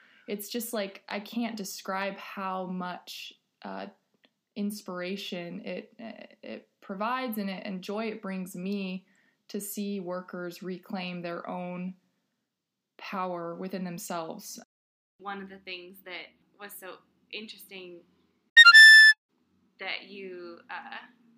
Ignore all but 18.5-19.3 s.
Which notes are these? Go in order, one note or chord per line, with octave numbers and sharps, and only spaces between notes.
A#6
F6
A6